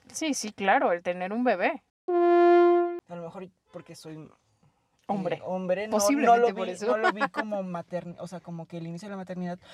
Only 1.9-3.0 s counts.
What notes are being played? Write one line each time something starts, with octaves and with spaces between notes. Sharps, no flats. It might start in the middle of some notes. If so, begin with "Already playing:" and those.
F4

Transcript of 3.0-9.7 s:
A lo mejor porque soy eh, Hombre. hombre, no, lo por vi, eso. no lo vi como maternidad, o sea, como que el inicio de la maternidad,